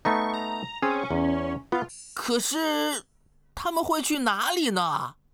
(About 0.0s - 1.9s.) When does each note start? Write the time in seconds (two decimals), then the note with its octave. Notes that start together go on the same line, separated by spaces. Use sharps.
0.05 A3 B3 D#4 C#6
0.34 A#5
0.82 C4 C#4 G#4
1.11 E2
1.72 B3 F4